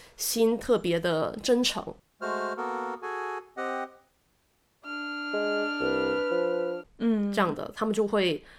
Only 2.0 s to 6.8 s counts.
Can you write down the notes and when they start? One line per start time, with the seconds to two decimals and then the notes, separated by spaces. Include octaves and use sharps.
2.22 G#3 A3 F#4 C5 F6
2.57 A#3 B3 F#4 A4 A#4
3.02 F#4 G#4 A4 G#5
3.57 C4 G4 D#5 F#5
4.85 D4 F6
5.33 G#3
5.80 C2 B4
6.31 F3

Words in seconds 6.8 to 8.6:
嗯，这样的，他们就会